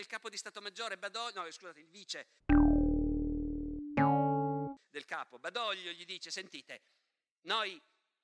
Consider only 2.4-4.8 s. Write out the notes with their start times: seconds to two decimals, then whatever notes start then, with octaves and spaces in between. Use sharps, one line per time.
2.49 D#1 D4
3.97 D3 C#4